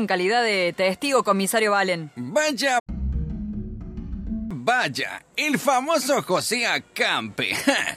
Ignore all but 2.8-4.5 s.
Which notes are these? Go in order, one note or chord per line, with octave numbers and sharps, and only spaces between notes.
C2
D#3
G#3
D1
D2
C#4
G3
A3